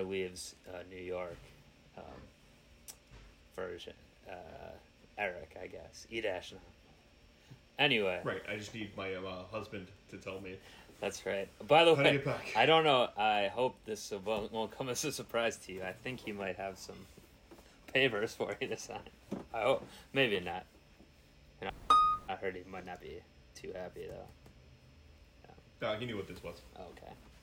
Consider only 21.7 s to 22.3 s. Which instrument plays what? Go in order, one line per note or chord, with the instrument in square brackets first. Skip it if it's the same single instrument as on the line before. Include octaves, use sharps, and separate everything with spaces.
[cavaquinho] D#6